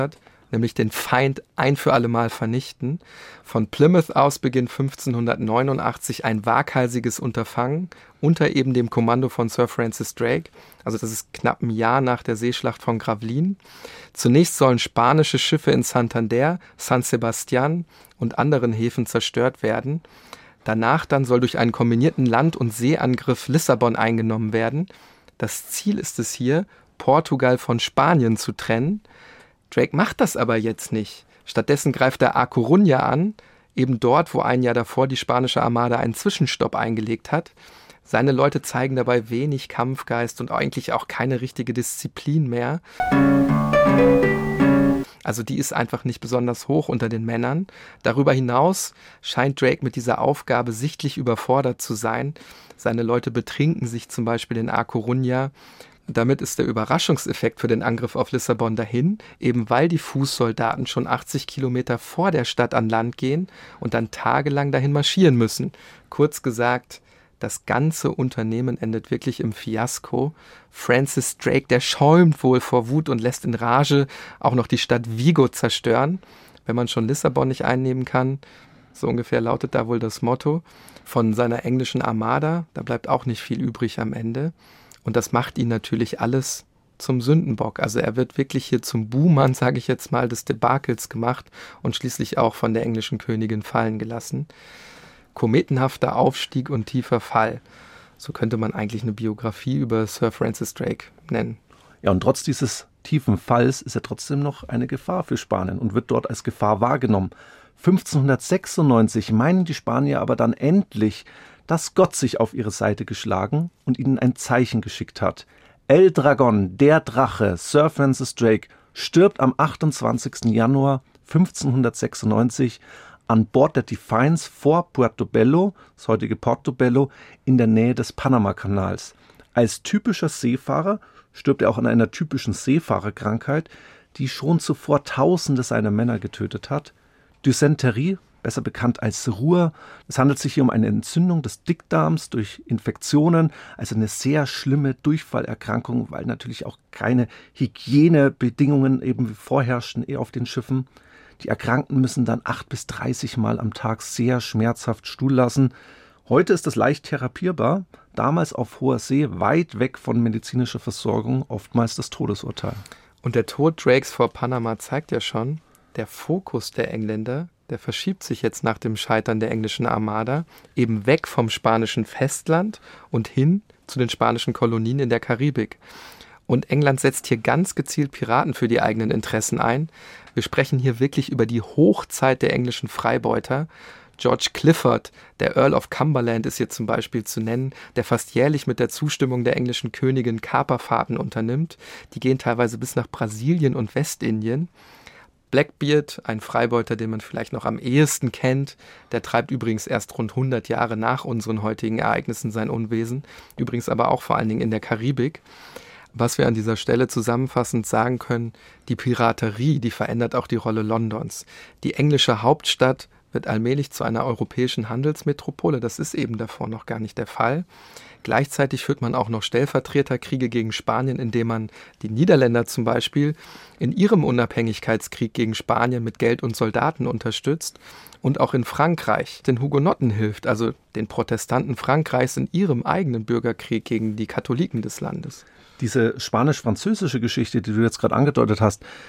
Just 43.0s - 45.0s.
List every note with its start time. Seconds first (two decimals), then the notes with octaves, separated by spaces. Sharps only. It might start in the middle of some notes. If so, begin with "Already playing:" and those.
Already playing: F#5
43.12 C#3 G3 C#4
43.49 D2
43.73 D5
43.85 C#3 G3 C#4
43.98 B4
44.23 D2 G4
44.60 C#3 G3 C#4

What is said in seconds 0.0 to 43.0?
hat, nämlich den Feind ein für allemal vernichten. Von Plymouth aus beginnt 1589 ein waghalsiges Unterfangen unter eben dem Kommando von Sir Francis Drake. Also das ist knapp ein Jahr nach der Seeschlacht von Gravelines. Zunächst sollen spanische Schiffe in Santander, San Sebastian und anderen Häfen zerstört werden. Danach dann soll durch einen kombinierten Land- und Seeangriff Lissabon eingenommen werden. Das Ziel ist es hier, Portugal von Spanien zu trennen. Drake macht das aber jetzt nicht. Stattdessen greift er A Coruña an, eben dort, wo ein Jahr davor die spanische Armada einen Zwischenstopp eingelegt hat. Seine Leute zeigen dabei wenig Kampfgeist und eigentlich auch keine richtige Disziplin mehr.